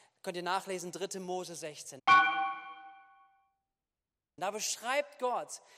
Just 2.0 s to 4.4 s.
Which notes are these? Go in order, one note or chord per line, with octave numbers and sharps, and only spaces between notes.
G5 C#6 F#6 D7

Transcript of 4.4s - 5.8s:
Da beschreibt Gott,